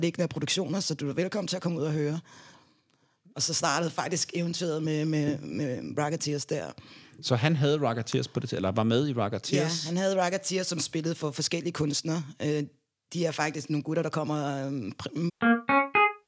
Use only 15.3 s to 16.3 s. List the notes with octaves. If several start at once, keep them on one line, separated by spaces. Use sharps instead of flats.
A#3
C#4
G#4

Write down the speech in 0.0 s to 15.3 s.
liggende af produktioner, så du er velkommen til at komme ud og høre. Og så startede faktisk eventyret med, med, med Rocketeers der. Så han havde Rocketeers på det, eller var med i Ja, Rocketeers? han havde Rocketeers, som spillede for forskellige kunstnere. Øh, de er faktisk nogle gutter, der kommer øh,